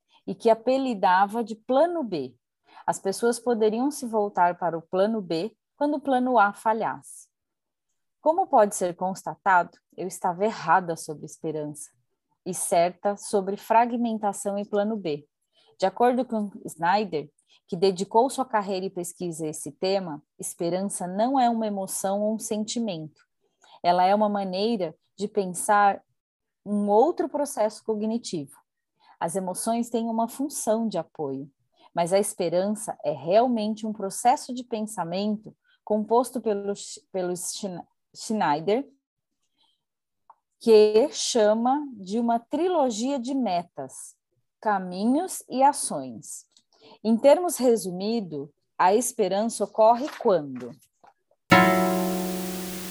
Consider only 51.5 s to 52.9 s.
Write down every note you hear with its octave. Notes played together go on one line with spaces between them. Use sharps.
F#3 E4 F4 A4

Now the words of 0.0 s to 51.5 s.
e que apelidava de plano B. As pessoas poderiam se voltar para o plano B quando o plano A falhasse. Como pode ser constatado, eu estava errada sobre esperança e certa sobre fragmentação em plano B. De acordo com Snyder, que dedicou sua carreira e pesquisa a esse tema, esperança não é uma emoção ou um sentimento. Ela é uma maneira de pensar um outro processo cognitivo. As emoções têm uma função de apoio, mas a esperança é realmente um processo de pensamento composto pelo, pelo Schneider, que chama de uma trilogia de metas, caminhos e ações. Em termos resumidos, a esperança ocorre quando